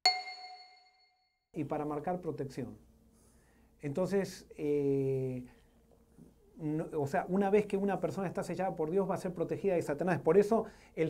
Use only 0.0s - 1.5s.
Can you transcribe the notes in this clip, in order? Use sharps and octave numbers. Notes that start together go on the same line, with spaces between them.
F#5